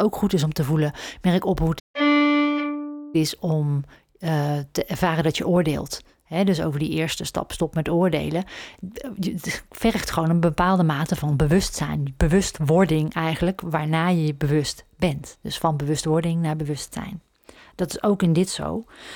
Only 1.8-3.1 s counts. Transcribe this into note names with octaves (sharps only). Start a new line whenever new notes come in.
D4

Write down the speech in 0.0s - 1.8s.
ook goed is om te voelen. Merk op hoe het